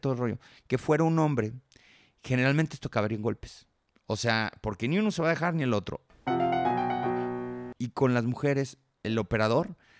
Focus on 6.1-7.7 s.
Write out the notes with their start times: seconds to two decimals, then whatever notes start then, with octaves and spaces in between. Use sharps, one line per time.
6.27 C3 F3 F#5
6.40 F5
6.52 F#5
6.65 B2 F#3 G#5
6.77 G5
6.90 F#5
7.03 B2 F#3 G5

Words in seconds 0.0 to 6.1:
todo el rollo, que fuera un hombre, generalmente esto acabaría en golpes. O sea, porque ni uno se va a dejar ni el otro.